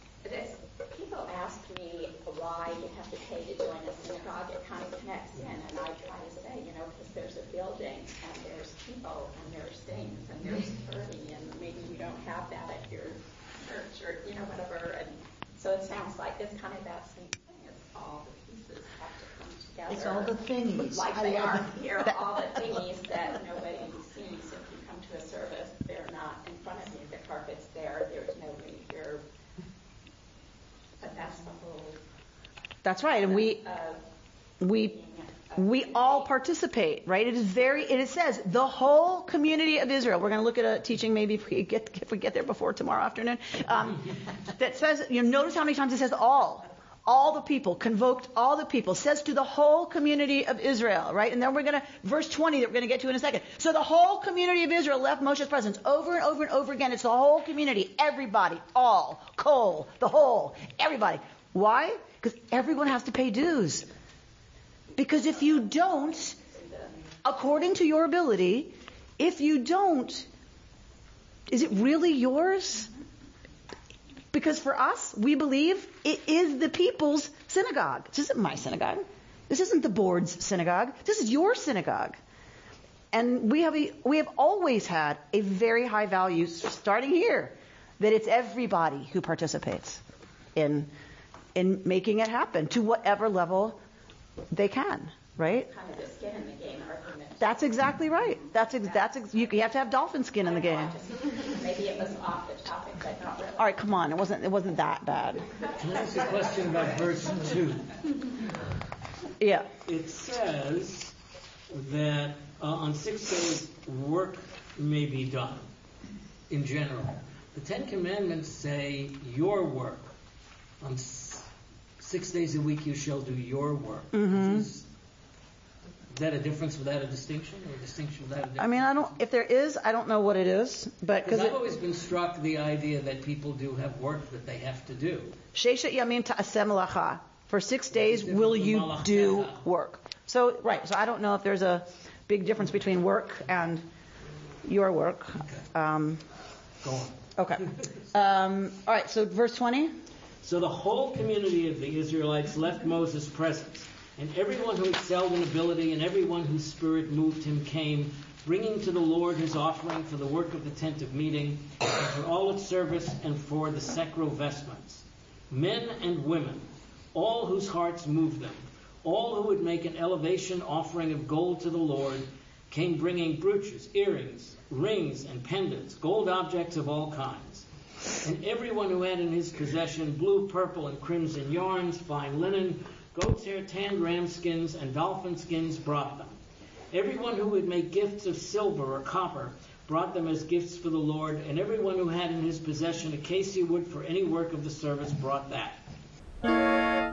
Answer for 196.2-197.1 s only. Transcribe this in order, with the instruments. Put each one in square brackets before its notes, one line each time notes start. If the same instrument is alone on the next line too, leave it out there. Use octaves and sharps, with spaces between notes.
[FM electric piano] A#3 E4 [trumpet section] A4 D#5 F5 [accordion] C#5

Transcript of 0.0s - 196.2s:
People ask me why you have to pay to join a synagogue. It kind of connects in, and I try to say, you know, because there's a building and there's people and there's things and there's attorney, and maybe you don't have that at your church or you know whatever. And so it sounds like it's kind of that same thing. It's all the pieces have to come together. It's all the thingies. Like they are here, all the thingies that nobody sees. If you come to a service, they're not in front of you. The carpet's there. There's nobody here but that's the whole. That's right, and we we we all participate, right? It is very. It says the whole community of Israel. We're going to look at a teaching maybe if we get if we get there before tomorrow afternoon. Um, that says you know, notice how many times it says all. All the people, convoked all the people, says to the whole community of Israel, right? And then we're gonna, verse 20 that we're gonna get to in a second. So the whole community of Israel left Moshe's presence over and over and over again. It's the whole community, everybody, all, kol, the whole, everybody. Why? Because everyone has to pay dues. Because if you don't, according to your ability, if you don't, is it really yours? Because for us, we believe it is the people's synagogue. This isn't my synagogue. This isn't the board's synagogue. This is your synagogue. And we have a, we have always had a very high value, starting here, that it's everybody who participates in in making it happen to whatever level they can, right? Kind of the skin in the game argument. That's exactly right. That's ex- that's ex- you, you have to have dolphin skin in the game. Maybe it was off the topic, but not really. All right, come on. It wasn't it wasn't that bad. Can I ask a question about verse 2? Yeah. It says that uh, on six days work may be done in general. The Ten Commandments say your work. On s- six days a week you shall do your work. Mm-hmm. Is, that a difference without a distinction, or a distinction without a difference? I mean, I don't. If there is, I don't know what it is, but Because I've always been struck the idea that people do have work that they have to do. Sheshet yamim ta'aseh melacha. For six days will you do work? So right. So I don't know if there's a big difference between work and your work. Um, Go on. okay. Um, all right. So verse twenty. So the whole community of the Israelites left Moses' presence, and everyone who excelled in ability and everyone whose spirit moved him came, bringing to the Lord his offering for the work of the tent of meeting, and for all its service, and for the sacral vestments. Men and women, all whose hearts moved them, all who would make an elevation offering of gold to the Lord, came bringing brooches, earrings, rings, and pendants, gold objects of all kinds. And everyone who had in his possession blue, purple, and crimson yarns, fine linen, goat's hair, tanned ram skins, and dolphin skins brought them. Everyone who would make gifts of silver or copper brought them as gifts for the Lord, and everyone who had in his possession acacia wood for any work of the service brought that.